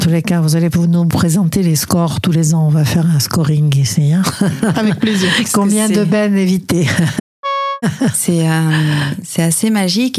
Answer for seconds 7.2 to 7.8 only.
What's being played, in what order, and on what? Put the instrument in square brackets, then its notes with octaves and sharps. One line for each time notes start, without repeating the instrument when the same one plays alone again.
[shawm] C#5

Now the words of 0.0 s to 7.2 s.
tous les cas, vous allez nous présenter les scores tous les ans, on va faire un scoring ici. hein. Avec plaisir. Combien de bennes évitées?